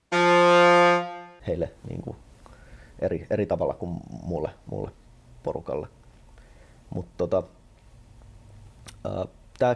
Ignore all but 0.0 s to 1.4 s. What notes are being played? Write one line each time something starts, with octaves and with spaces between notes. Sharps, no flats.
F3